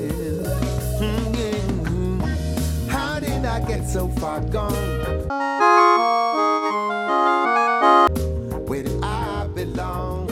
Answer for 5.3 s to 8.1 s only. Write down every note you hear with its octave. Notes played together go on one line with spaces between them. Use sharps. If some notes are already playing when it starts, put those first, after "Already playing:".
Already playing: C#4
A#5
F4 G#4 G#5
C#6
A#3
D#4 G#4
A#5
G#3 C6
F5
C#4 F4 G#4 D#5
F5
A#3 F#5
G#5
F#5
C#4 F4 G#4 D#5